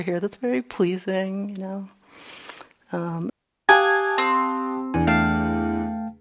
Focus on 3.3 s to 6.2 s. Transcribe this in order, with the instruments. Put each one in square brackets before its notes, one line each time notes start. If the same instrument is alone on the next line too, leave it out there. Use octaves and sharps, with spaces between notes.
[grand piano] G4 F5 A5 [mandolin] G#5 [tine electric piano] D6 D#6 F#6
[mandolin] C4
[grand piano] E2 D4 [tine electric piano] G#5
[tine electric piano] A3 G5 A5 [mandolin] F5